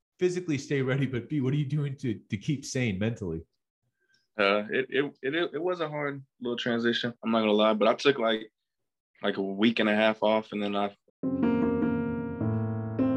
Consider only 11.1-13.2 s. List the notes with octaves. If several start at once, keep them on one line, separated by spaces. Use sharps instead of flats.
F#2 C#3 C4
A#3
A#3
A#3
A2
C4